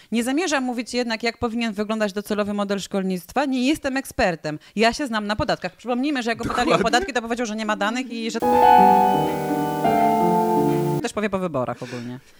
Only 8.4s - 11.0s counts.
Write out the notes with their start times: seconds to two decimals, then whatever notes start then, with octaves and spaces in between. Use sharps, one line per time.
8.42 B3 G#5
8.53 A5
8.62 F#5 G#5
8.78 G3
9.14 D#3
9.49 D4
9.84 A3 F5 G5
10.20 F3
10.56 D3